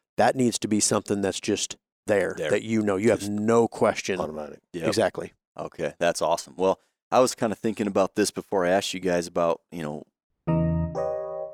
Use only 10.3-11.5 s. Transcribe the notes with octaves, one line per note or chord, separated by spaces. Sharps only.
E2 C#3 E3 D#5 A#5
G4 B4 C#5 D#5